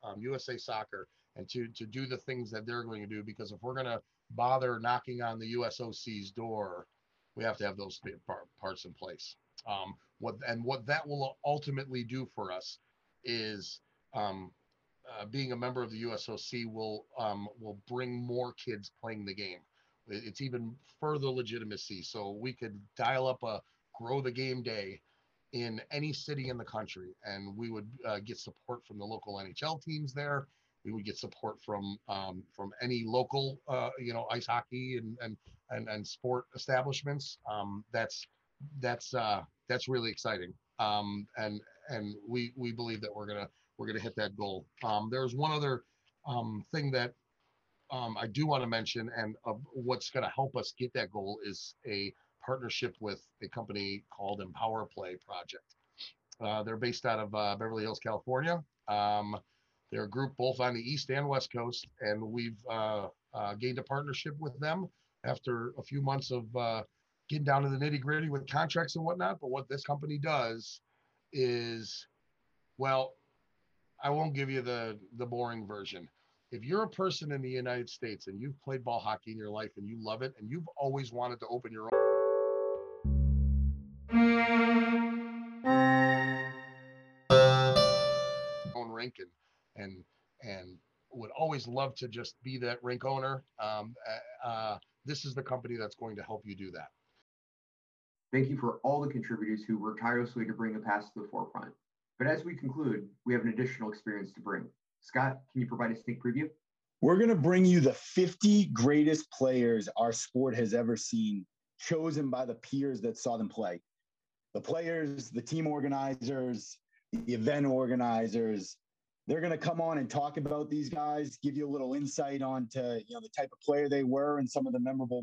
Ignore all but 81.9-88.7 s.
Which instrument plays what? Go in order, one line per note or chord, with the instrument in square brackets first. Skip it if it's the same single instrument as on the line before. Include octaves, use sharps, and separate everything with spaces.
[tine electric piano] G4 A4 B4 C#5
C#2
[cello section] A#3
[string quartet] C3 A#5 A#6 [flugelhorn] C4
[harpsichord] C3
D5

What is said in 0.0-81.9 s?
um, USA Soccer, and to to do the things that they're going to do. Because if we're going to bother knocking on the USOC's door, we have to have those parts in place. Um, what and what that will ultimately do for us is um, uh, being a member of the USOC will um, will bring more kids playing the game. It's even further legitimacy. So we could dial up a grow the game day in any city in the country, and we would uh, get support from the local NHL teams there we would get support from um, from any local uh, you know ice hockey and and and, and sport establishments. Um, that's that's uh, that's really exciting. Um, and and we we believe that we're gonna we're gonna hit that goal. Um, there's one other um, thing that um, I do want to mention, and uh, what's going to help us get that goal is a partnership with a company called Empower Play Project. Uh, they're based out of uh, Beverly Hills, California. Um, they're a group both on the East and West Coast, and we've uh, uh, gained a partnership with them after a few months of uh, getting down to the nitty gritty with contracts and whatnot. But what this company does is, well, I won't give you the the boring version. If you're a person in the United States and you've played ball hockey in your life and you love it and you've always wanted to open your